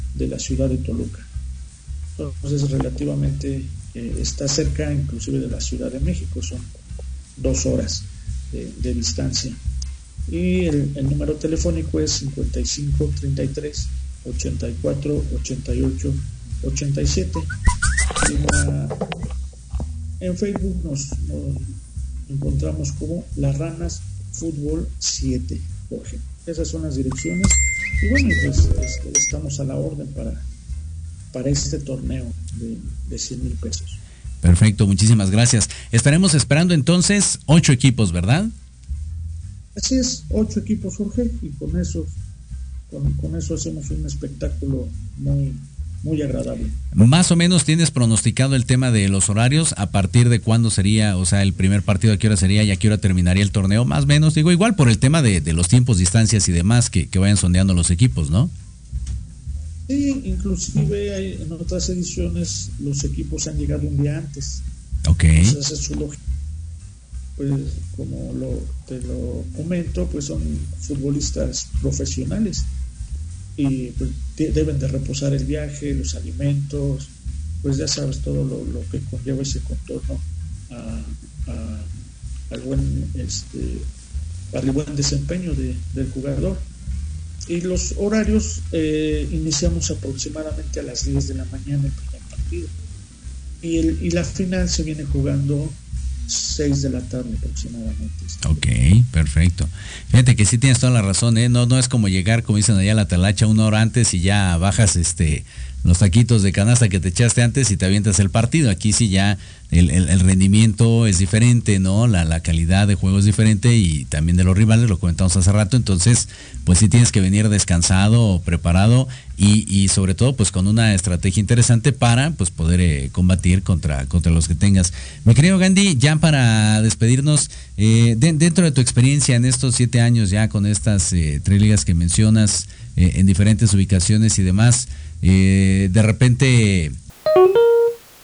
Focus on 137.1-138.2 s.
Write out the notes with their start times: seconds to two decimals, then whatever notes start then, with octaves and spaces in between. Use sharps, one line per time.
137.26 D#5
137.36 F#4
137.46 G4
137.55 A#4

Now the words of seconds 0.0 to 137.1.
de la ciudad de Toluca. Entonces relativamente eh, está cerca inclusive de la Ciudad de México, son dos horas de, distancia. Y el, número telefónico es 55 33 84 88 87. La, en Facebook nos, nos, encontramos como Las Ranas Fútbol 7, por ejemplo. Esas son las direcciones. Y bueno, pues este, estamos a la orden para, para este torneo de, de 100 mil pesos. Perfecto, muchísimas gracias. Estaremos esperando entonces ocho equipos, ¿verdad? Así es, ocho equipos, Jorge, y con eso, con, con eso hacemos un espectáculo muy, muy agradable. Más o menos tienes pronosticado el tema de los horarios, a partir de cuándo sería, o sea, el primer partido a qué hora sería y a qué hora terminaría el torneo, más o menos, digo, igual por el tema de, de los tiempos, distancias y demás que, que, vayan sondeando los equipos, ¿no? Sí, inclusive hay, en otras ediciones los equipos han llegado un día antes. Ok. Entonces es su lógica. Pues como lo, te lo comento, pues son futbolistas profesionales y pues, deben de reposar el viaje, los alimentos, pues ya sabes todo lo, lo que conlleva ese contorno a, a, al buen este para el buen desempeño de, del jugador. Y los horarios eh, iniciamos aproximadamente a las 10 de la mañana el primer partido. Y, el, y la final se viene jugando 6 de la tarde aproximadamente. Ok, perfecto. Fíjate que sí tienes toda la razón, ¿eh? No, no es como llegar, como dicen allá a la talacha, una hora antes y ya bajas este los taquitos de canasta que te echaste antes y te avientas el partido. Aquí sí ya el, rendimiento es diferente, ¿no? La, calidad de juego es diferente y también de los rivales, lo comentamos hace rato. Entonces, pues sí tienes que venir descansado, preparado y, y sobre todo pues con una estrategia interesante para pues poder eh, combatir contra, contra los que tengas. Mi querido Gandhi, ya para despedirnos, eh, de, dentro de tu experiencia en estos siete años ya con estas eh, tres ligas que mencionas en diferentes ubicaciones y demás, eh, de repente